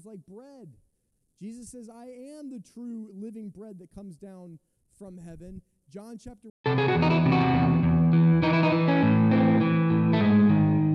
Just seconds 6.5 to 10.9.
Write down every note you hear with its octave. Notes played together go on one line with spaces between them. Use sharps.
C3 A4
G#4
F#4
E2
D#4
E4
C3
F#4
E2
E2
E3
E3 D#4
E4
D#4
E3
C#4
A2
E3 C4
E3
A2
A3
G#2 G#3
D#3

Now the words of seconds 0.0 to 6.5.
like bread. Jesus says, I am the true living bread that comes down from heaven. John chapter